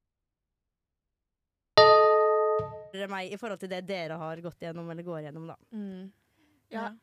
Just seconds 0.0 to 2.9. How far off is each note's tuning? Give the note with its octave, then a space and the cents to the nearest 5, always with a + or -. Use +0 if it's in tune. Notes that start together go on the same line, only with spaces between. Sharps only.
A4 -25 D#5 +0 A5 -5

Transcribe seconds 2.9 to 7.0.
dere meg, i forhold til det dere har gått gjennom eller går gjennom, da. Ja,